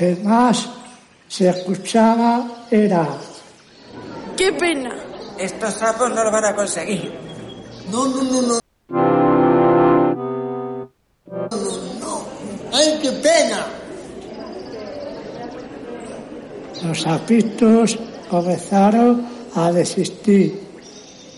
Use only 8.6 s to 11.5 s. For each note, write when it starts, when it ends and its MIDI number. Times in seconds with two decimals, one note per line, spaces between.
8.91 10.12 48
8.91 10.12 52
8.91 10.12 60
8.91 10.12 62
8.91 10.12 65
10.12 10.82 48
10.12 10.82 59
11.28 11.45 47
11.28 11.45 53
11.28 11.45 55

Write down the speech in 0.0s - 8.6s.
que más se escuchaba era ¡Qué pena! Estos sapos no lo van a conseguir. No, no, no, no,